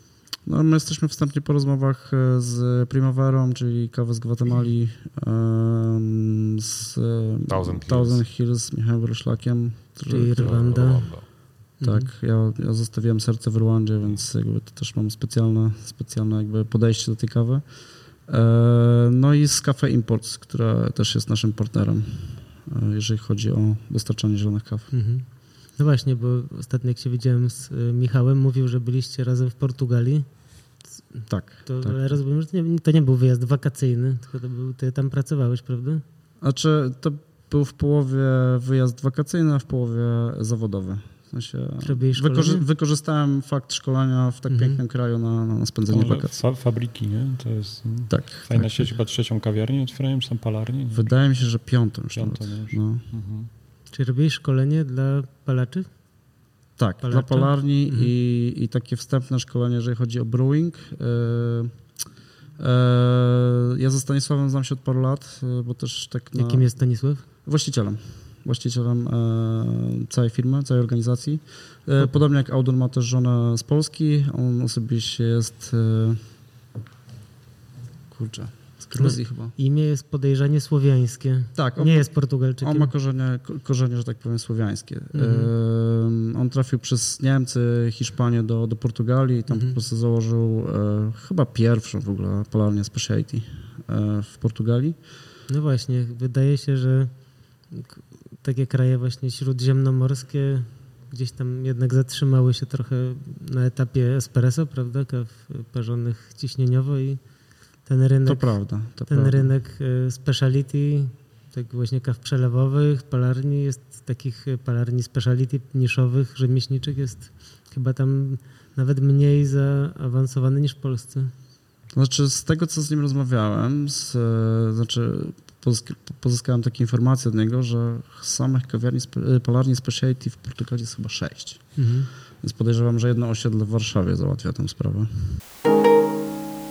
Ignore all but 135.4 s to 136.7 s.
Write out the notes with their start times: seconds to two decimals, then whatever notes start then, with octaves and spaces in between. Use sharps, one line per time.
135.64 D#3 G#3 C#4 A#4
135.84 A#4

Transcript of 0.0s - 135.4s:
No, my jesteśmy wstępnie po rozmowach e, z Primaverą, czyli kawę z Gwatemali, z Thousand, Thousand Hills, z Michałem Roszlakiem. Czyli Rwanda. Tak, mhm. ja, ja zostawiłem serce w Rwandzie, więc jakby to też mam specjalne, specjalne jakby podejście do tej kawy. E, no i z Cafe Imports, która też jest naszym partnerem, e, jeżeli chodzi o dostarczanie zielonych kaw. Mhm. No właśnie, bo ostatnio jak się widziałem z e, Michałem, mówił, że byliście razem w Portugalii. Tak. To tak. rozumiem, że to nie, to nie, był wyjazd wakacyjny, tylko to był, ty tam pracowałeś, prawda? Znaczy, to był w połowie wyjazd wakacyjny, a w połowie zawodowy. W sensie wykorzy wykorzystałem fakt szkolenia w tak mhm. pięknym kraju na, na spędzenie wakacji. Fa fabryki, nie? To jest tak, fajna tak. sieć, chyba trzecią kawiarnię otwierają, czy tam palarnię? Nie? Wydaje mi się, że piątą piątą już. No. Mhm. Czy robiłeś szkolenie dla palaczy? Tak, Palarcza? dla palarni mhm. i, i takie wstępne szkolenie, jeżeli chodzi o brewing. Yy, yy, ja ze Stanisławem znam się od paru lat, yy, bo też tak na... Jakim jest Stanisław? Właścicielem właścicielem e, całej firmy, całej organizacji. E, podobnie jak Audun ma też żonę z Polski, on osobiście jest e, kurczę, Gruzji chyba. Imię jest podejrzanie słowiańskie. Tak. On, nie jest Portugalczykiem. On ma korzenie, korzenie, że tak powiem, słowiańskie. Mhm. on trafił przez Niemcy, Hiszpanię do, do Portugalii i tam mhm. po prostu założył chyba pierwszą w ogóle polarnię speciality w Portugalii. No właśnie, wydaje się, że takie kraje właśnie śródziemnomorskie gdzieś tam jednak zatrzymały się trochę na etapie espresso, prawda, kaw parzonych ciśnieniowo i ten rynek, to prawda, to ten prawda. rynek e, speciality, tak właśnie kaw przelewowych, palarni jest takich palarni speciality niszowych, rzemieślniczych jest chyba tam nawet mniej zaawansowany niż w Polsce. Znaczy, z tego, co z nim rozmawiałem, z, e, znaczy pozyskałem takie informacje od niego, że samych kawiarni, polarni speciality w Portugalii jest chyba sześć. Mhm. Więc podejrzewam, że jedno osiedle w Warszawie załatwia tę sprawę.